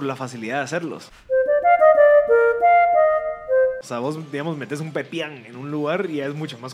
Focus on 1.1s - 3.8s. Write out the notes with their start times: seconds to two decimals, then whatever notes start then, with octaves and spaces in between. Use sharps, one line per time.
1.30 C5
1.47 D5
1.63 F5
1.80 D#5
1.96 D5
2.29 A#4
2.62 F5
2.94 D#5
3.49 C5